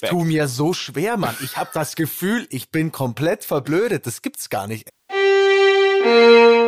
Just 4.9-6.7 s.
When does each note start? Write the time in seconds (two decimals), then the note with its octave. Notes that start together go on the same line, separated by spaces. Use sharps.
5.12 G4
6.03 A#3